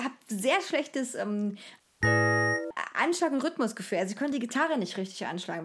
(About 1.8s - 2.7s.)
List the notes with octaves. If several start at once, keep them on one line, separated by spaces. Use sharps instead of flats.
A2 E4 G#4 B4 D5 A#6